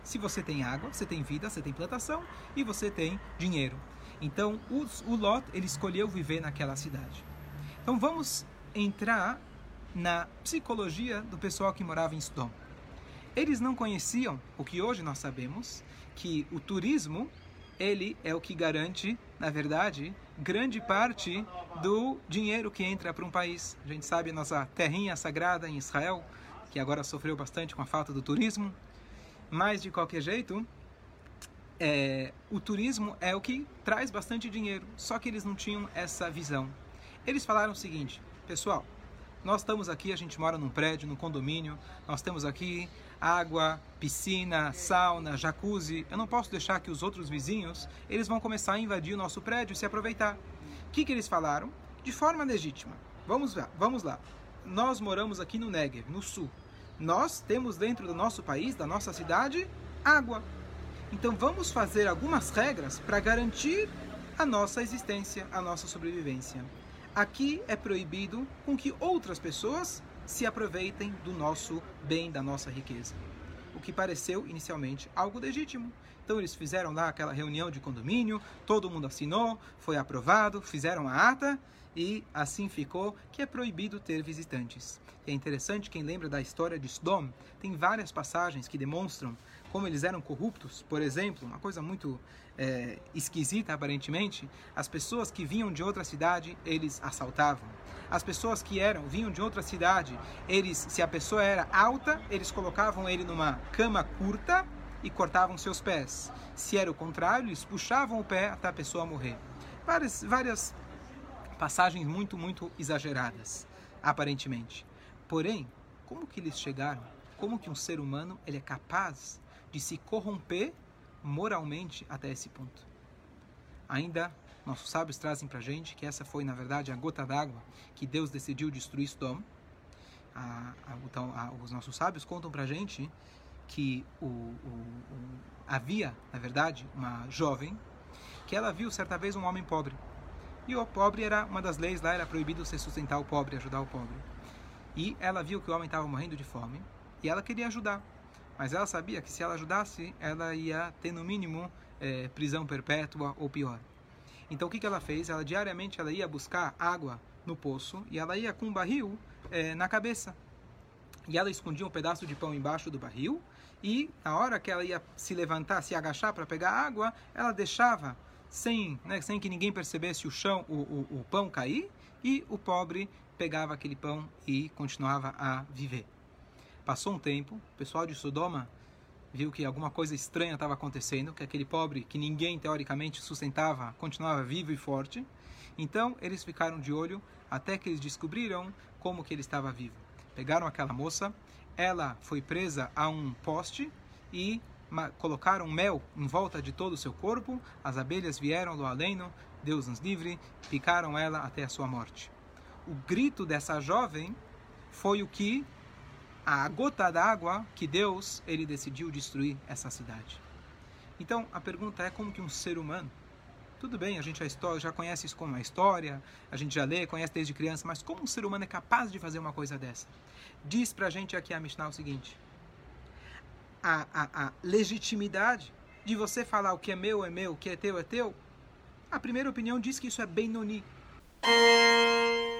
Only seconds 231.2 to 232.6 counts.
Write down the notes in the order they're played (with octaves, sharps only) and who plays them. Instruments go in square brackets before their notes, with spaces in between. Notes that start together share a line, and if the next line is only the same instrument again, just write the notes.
[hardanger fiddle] A#3 C6